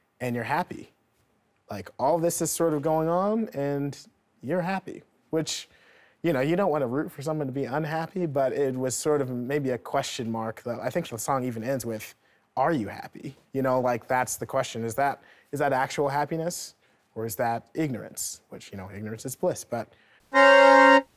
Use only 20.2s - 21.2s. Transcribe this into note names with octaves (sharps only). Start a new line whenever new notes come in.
C#4 C5 A#5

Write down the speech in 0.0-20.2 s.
and you're happy. Like, all this is sort of going on and you're happy, which, you know, you don't want to root for someone to be unhappy, but it was sort of maybe a question mark that I think the song even ends with, are you happy? You know, like that's the question. Is that is that actual happiness or is that ignorance? Which, you know, ignorance is bliss, but